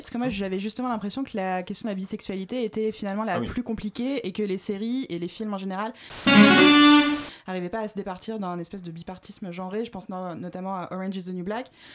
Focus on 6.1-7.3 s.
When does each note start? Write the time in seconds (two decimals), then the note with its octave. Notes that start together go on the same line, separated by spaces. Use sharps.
6.27 C#4
6.35 G#3
6.43 C#4
6.50 F#4
6.58 D4